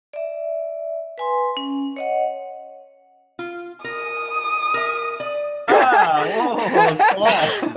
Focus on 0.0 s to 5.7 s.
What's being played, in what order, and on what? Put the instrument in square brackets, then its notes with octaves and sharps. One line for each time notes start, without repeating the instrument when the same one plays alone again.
[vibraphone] D5 E5
B4 G#5 C6
C#4
C#5 D#5 F#5
[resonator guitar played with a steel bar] F4
[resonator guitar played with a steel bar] A#4 [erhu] D#6
[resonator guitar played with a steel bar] A#4 E5
D5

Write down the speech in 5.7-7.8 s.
Ah, oh,